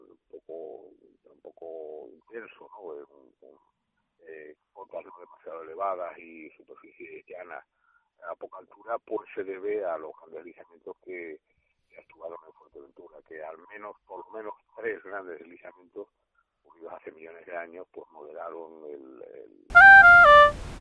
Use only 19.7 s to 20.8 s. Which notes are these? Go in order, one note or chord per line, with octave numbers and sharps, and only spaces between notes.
F5
G5
F5
D5